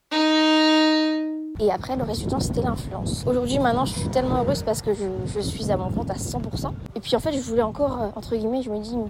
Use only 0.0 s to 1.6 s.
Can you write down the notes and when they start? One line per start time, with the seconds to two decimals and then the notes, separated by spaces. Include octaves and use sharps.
0.11 D#4